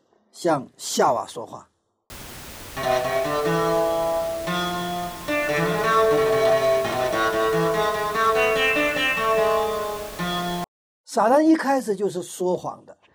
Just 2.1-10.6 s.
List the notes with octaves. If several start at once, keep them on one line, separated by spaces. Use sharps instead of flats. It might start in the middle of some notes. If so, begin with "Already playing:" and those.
C3
B2
C3
D3
E3
F3
D4
D3
E3
F3
G#3
A3
D3
C3
B2
C3
B2
C3
A2
B2
A2
A2
E3
G#3
G#3
A3
B3
C4
D4
C4
A3
G#3
F3